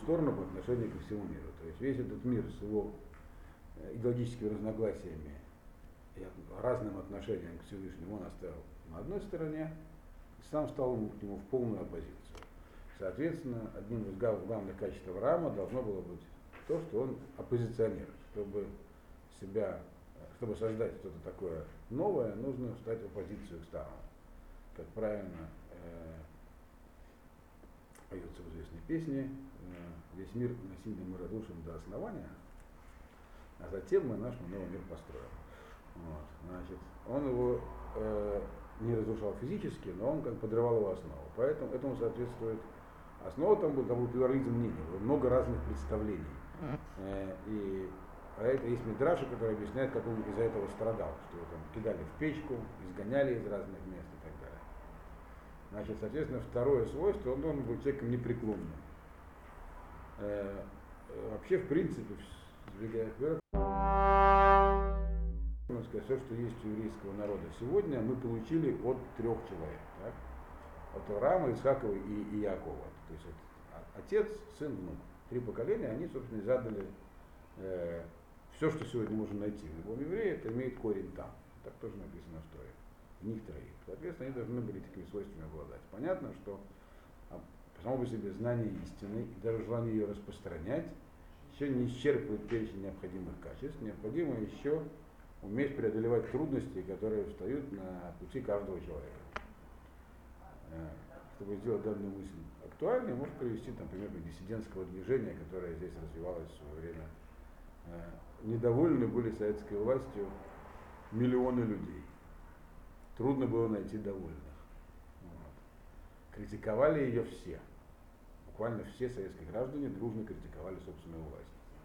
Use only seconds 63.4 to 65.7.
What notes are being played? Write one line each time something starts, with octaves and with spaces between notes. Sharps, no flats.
A1 G3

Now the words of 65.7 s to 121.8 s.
можно сказать, все, что есть у еврейского народа сегодня, мы получили от трех человек. Так? От Авраама, Исхакова и, и Якова. То есть это отец, сын, внук. Три поколения, они, собственно, задали э, все, что сегодня можно найти в любом еврее, это имеет корень там. Так тоже написано в Торе. В них троих. Соответственно, они должны были такими свойствами обладать. Понятно, что а, само по себе знание истины и даже желание ее распространять еще не исчерпывает перечень необходимых качеств. Необходимо еще уметь преодолевать трудности, которые встают на пути каждого человека. Чтобы сделать данную мысль актуальной, может привести, там, пример диссидентского движения, которое здесь развивалось в свое время. Э, недовольны были советской властью миллионы людей. Трудно было найти довольных. Вот. Критиковали ее все. Буквально все советские граждане дружно критиковали собственную власть.